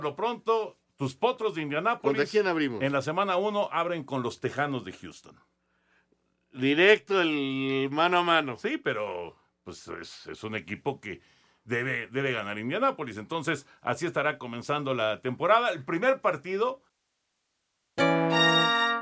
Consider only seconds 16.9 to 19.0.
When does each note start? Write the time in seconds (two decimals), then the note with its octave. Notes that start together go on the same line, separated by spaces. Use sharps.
17.98 E3 C#4 D5
18.32 A#3 A#5 A#6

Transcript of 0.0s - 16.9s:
lo pronto, tus potros de Indianápolis. ¿Contra quién abrimos? En la semana 1 abren con los Tejanos de Houston. Directo el mano a mano. Sí, pero pues es, es un equipo que debe, debe ganar Indianápolis. Entonces, así estará comenzando la temporada. El primer partido,